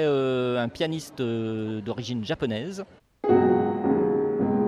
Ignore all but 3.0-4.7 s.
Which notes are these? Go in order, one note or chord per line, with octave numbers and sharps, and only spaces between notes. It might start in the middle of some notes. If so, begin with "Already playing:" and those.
G#4
C#2 B2 F#3 F#4
D#2 C#3 F#3
C#2 B2 G#3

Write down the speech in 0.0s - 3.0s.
un pianiste d'origine japonaise,